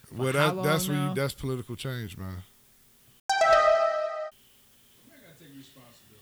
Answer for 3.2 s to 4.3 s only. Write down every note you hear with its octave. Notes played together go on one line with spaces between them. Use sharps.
G5
E5
D#5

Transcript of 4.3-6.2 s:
gotta take responsibility.